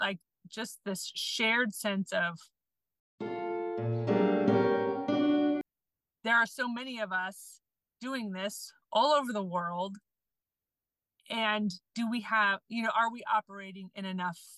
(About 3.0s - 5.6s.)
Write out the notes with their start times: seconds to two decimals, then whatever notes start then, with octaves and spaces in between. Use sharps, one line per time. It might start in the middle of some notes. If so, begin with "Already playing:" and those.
3.20 F4 A4
3.77 A#2
4.07 F#3 G3 A3 A#3 D4 G#4
4.47 B3 C#4 G4 A#4 G5
5.08 D4 F#4